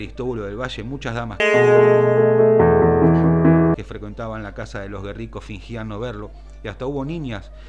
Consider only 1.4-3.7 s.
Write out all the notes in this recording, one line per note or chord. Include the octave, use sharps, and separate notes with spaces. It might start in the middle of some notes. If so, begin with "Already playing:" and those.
Already playing: G#3 A3
B2
A3
B2
A3
A3
E2
E2
E3
E3
E3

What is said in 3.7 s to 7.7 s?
que frecuentaban la casa de los guerricos fingían no verlo, y hasta hubo niñas